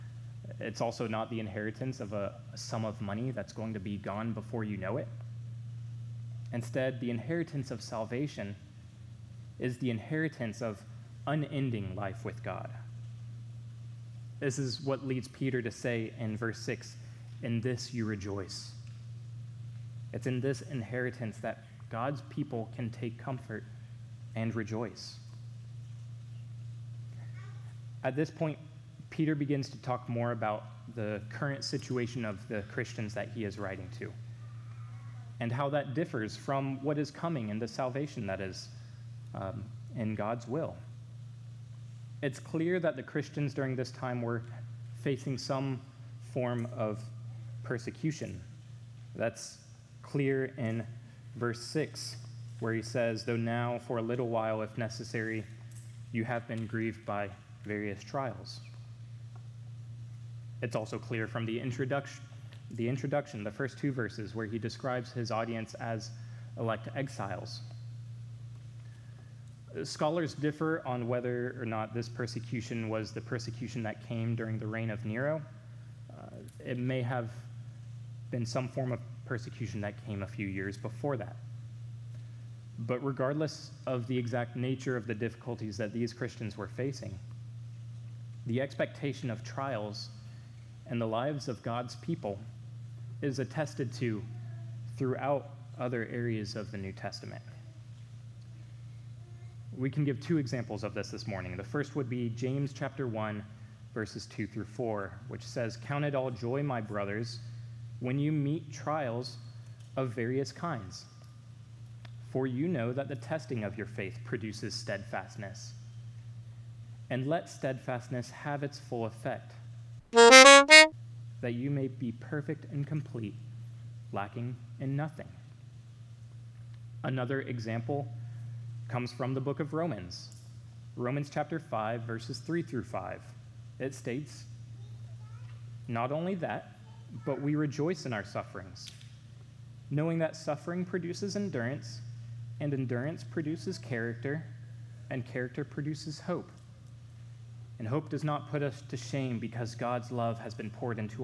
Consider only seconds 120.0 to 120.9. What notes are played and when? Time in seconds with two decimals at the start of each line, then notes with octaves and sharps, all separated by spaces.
120.16 A#3
120.30 C4
120.44 C#4
120.71 D#4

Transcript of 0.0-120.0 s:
It's also not the inheritance of a, a, sum of money that's going to be gone before you know it. Instead, the inheritance of salvation is the inheritance of unending life with God. This is what leads Peter to say in verse 6 In this you rejoice. It's in this inheritance that God's people can take comfort and rejoice. At this point, Peter begins to talk more about the current situation of the Christians that he is writing to and how that differs from what is coming in the salvation that is um, in God's will. It's clear that the Christians during this time were facing some form of persecution. That's clear in verse 6, where he says, Though now, for a little while, if necessary, you have been grieved by various trials. It's also clear from the introduction, the introduction, the first two verses, where he describes his audience as elect exiles. Scholars differ on whether or not this persecution was the persecution that came during the reign of Nero. Uh, it may have been some form of persecution that came a few years before that. But regardless of the exact nature of the difficulties that these Christians were facing, the expectation of trials and the lives of God's people is attested to throughout other areas of the New Testament. We can give two examples of this this morning. The first would be James chapter 1 verses 2 through 4, which says, "Count it all joy, my brothers, when you meet trials of various kinds. For you know that the testing of your faith produces steadfastness. And let steadfastness have its full effect,